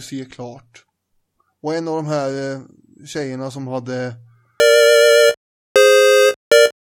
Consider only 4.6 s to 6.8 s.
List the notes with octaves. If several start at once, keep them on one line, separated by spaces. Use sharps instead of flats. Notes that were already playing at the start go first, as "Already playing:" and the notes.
Already playing: A#4 D5
G#4 C5
A#4 D5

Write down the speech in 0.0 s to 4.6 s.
se klart. Och en av de här eh, tjejerna som hade